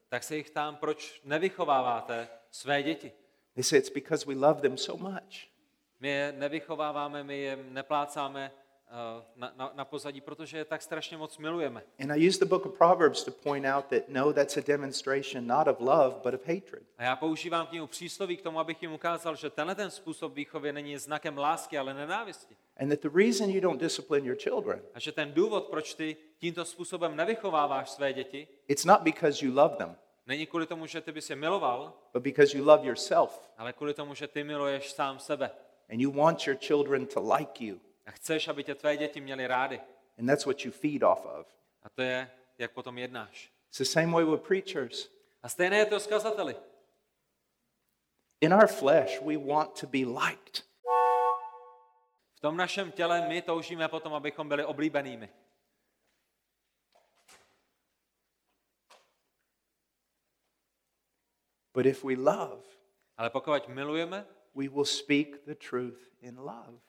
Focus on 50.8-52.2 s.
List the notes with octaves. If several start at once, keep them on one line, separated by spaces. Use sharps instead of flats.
B4 F#5 A5 C#6